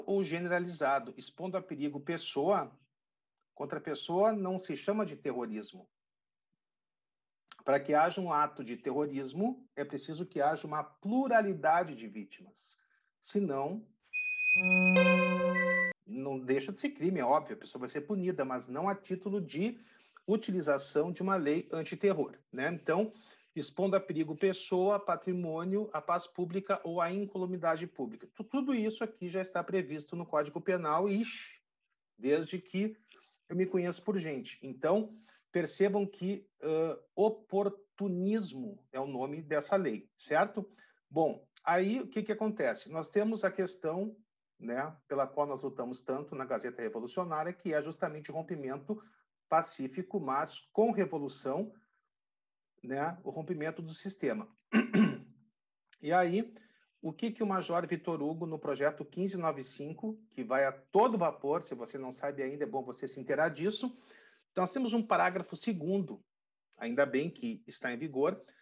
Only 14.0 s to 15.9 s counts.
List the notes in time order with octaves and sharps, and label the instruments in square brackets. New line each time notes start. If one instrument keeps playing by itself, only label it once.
[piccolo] D#7
[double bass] F#3
[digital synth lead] C5
[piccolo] B6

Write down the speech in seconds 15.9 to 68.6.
não deixa de ser crime, é óbvio, a pessoa vai ser punida, mas não a título de utilização de uma lei antiterror. Né? Então, expondo a perigo pessoa, patrimônio, a paz pública ou a incolumidade pública. Tudo isso aqui já está previsto no Código Penal, ixi, desde que eu me conheço por gente. Então, percebam que uh, oportunismo é o nome dessa lei, certo? Bom, aí o que, que acontece? Nós temos a questão né, pela qual nós lutamos tanto na Gazeta Revolucionária, que é justamente o rompimento pacífico, mas com revolução, né, o rompimento do sistema. E aí, o que, que o Major Vitor Hugo, no projeto 1595, que vai a todo vapor, se você não sabe ainda, é bom você se inteirar disso, então, nós temos um parágrafo segundo, ainda bem que está em vigor,